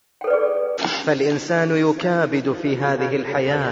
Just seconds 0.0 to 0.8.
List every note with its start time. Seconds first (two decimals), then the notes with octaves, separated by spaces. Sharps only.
0.21 G5
0.24 A4
0.27 B4
0.30 D5
0.33 G#4